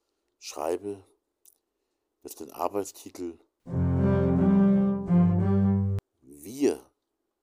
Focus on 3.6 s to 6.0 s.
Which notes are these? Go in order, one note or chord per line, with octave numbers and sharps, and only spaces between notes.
F2 C3
G3
G3
G2 F3
G3